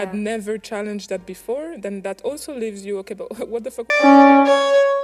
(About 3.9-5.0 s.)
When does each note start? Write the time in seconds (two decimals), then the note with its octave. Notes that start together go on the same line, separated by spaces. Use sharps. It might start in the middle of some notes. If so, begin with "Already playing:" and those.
Already playing: D5
4.01 C#4
4.46 C#5